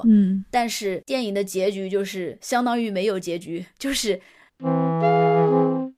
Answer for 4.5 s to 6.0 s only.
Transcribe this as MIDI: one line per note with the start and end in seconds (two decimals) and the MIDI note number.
4.63 5.79 52
4.63 4.88 60
5.02 5.73 68
5.02 5.41 77
5.50 5.85 60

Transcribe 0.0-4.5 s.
嗯，但但是电影的结局就是相当于没有结局， 就是，